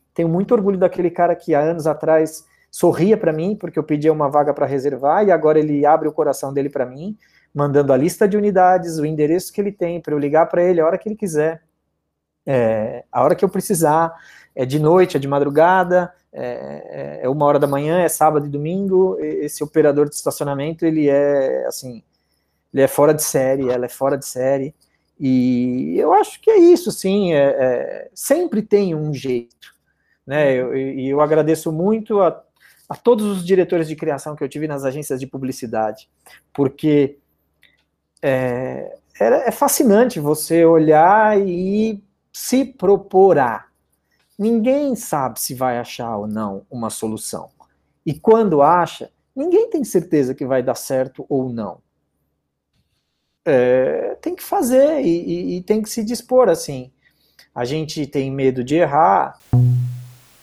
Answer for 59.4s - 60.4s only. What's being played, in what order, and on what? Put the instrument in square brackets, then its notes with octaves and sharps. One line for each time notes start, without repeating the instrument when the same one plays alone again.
[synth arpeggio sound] B2